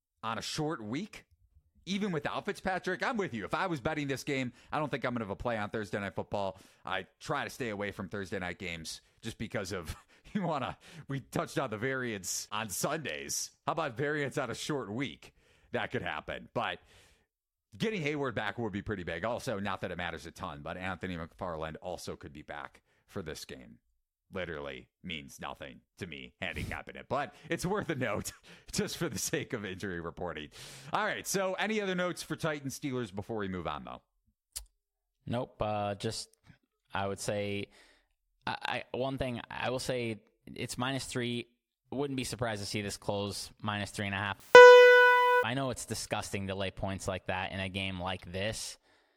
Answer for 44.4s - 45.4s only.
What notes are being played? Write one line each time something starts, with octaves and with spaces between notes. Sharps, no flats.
B4